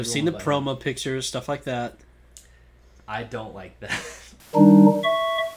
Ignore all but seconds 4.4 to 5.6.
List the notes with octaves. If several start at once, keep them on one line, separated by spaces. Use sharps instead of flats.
D#3 G3 D4 D#4
E5 C#6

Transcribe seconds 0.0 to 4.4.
They've seen the but promo pictures, stuff like that. I don't like that.